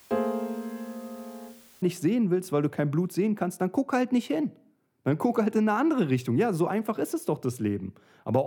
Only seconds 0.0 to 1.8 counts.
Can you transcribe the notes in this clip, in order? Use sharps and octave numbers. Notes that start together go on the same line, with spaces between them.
A3 A#3 G#4 C5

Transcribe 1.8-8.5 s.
nicht sehen willst, weil du kein Blut sehen kannst, dann guck halt nicht hin. Dann guck halt in eine andere Richtung. Ja, so einfach ist es doch das Leben. Aber